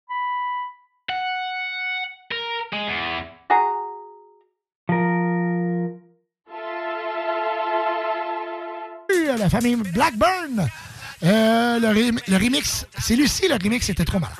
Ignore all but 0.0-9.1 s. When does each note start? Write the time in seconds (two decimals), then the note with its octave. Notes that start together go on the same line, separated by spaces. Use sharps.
0.10 B5
1.09 F#5
2.32 A#4
2.73 G#3
2.87 E2
3.50 F#4 G#4 A#5
4.89 F3 A#4
6.51 F4 A4 E5 A5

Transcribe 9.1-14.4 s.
La famille Blackburn. Euh, le, rem- le remix, c'est Lucie, le remix était trop mal.